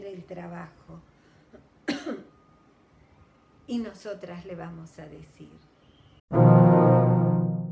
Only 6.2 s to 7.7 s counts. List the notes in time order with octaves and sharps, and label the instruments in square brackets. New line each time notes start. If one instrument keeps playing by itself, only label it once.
[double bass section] B2 D#3 F3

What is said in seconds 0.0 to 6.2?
el trabajo. y nosotras le vamos a decir,